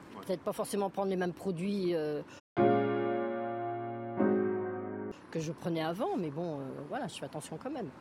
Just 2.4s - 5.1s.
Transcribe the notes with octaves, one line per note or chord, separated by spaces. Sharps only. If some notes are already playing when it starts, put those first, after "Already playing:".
A#2 G#3 C#4 F4
G#2 F#3 C4 D#4 F#4